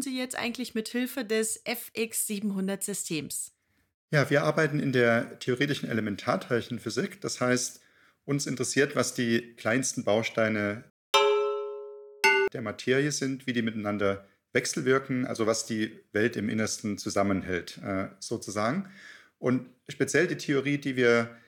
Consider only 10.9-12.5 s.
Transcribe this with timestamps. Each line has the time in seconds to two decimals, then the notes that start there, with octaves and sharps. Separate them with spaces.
11.14 G#4 C#5 A5 C6 E6 D7
12.24 G4 A5 F#6 C7 C#7 F7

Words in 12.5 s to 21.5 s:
der Materie sind, wie die miteinander wechselwirken, also was die Welt im Innersten zusammenhält, äh, sozusagen. Und speziell die Theorie, die wir